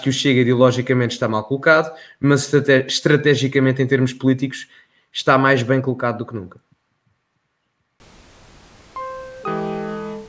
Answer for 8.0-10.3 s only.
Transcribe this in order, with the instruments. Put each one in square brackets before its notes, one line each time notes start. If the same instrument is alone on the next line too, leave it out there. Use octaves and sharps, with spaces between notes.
[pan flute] C5 [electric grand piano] C6
[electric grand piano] E3 D#6 [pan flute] G#3 [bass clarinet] G4 [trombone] A4